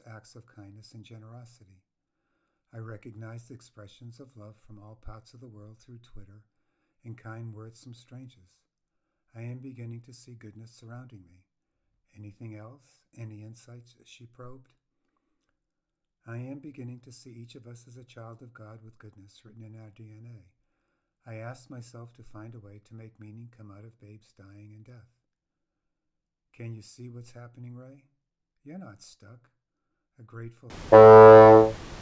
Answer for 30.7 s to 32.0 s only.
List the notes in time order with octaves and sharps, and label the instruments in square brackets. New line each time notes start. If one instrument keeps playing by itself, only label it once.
[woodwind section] A2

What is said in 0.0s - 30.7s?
acts of kindness and generosity. I recognized expressions of love from all parts of the world through Twitter and kind words from strangers. I am beginning to see goodness surrounding me. Anything else? Any insights? She probed. I am beginning to see each of us as a child of God with goodness written in our DNA. I asked myself to find a way to make meaning come out of Babe's dying and death. Can you see what's happening, Ray? You're not stuck. A grateful